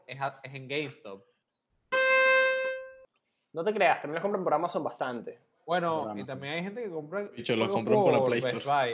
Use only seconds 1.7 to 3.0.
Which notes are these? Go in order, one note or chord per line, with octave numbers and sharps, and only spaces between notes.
C5